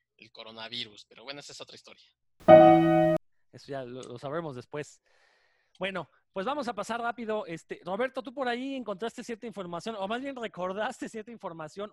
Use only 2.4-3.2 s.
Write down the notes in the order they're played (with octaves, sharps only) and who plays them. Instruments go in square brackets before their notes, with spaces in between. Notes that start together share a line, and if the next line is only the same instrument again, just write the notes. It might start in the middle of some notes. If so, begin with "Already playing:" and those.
[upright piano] E3 D#5 F#5